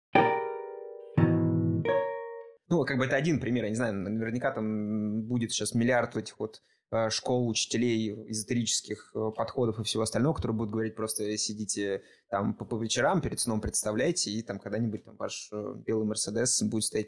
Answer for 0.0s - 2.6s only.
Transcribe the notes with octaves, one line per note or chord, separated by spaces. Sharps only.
G4 G#4 A#4 B4 D5 G5
G#2 B2 D#3 E3 G#3
A#4 C#5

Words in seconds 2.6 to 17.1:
Ну, как бы это один пример, я не знаю, наверняка там будет сейчас миллиард этих вот школ учителей эзотерических э, подходов и всего остального, которые будут говорить просто сидите там по, по вечерам перед сном представляете, и там когда-нибудь там ваш э, белый Мерседес будет стоять